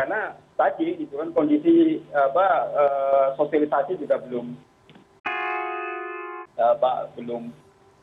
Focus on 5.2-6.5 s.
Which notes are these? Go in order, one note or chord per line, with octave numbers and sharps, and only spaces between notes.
F4 F#4 G#4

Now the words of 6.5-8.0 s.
belum Eh,